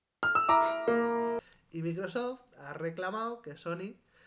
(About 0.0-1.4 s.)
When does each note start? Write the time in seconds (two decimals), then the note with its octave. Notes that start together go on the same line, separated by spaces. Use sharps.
0.23 F6
0.35 E6
0.48 E4 A#5 D6
0.88 A#3